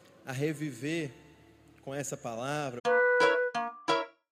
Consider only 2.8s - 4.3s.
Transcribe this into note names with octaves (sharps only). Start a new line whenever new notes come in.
A#3 B4
E4 A#4 C#5 E5
A#3
E4 A#4 C#5 E5